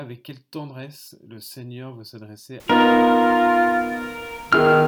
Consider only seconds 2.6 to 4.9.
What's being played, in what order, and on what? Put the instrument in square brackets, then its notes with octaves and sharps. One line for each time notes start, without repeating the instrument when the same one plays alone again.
[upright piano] B3 D#4 [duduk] F4 [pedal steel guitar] A#4
[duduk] D#3 [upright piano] B3 E4 G#4 [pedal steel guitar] F6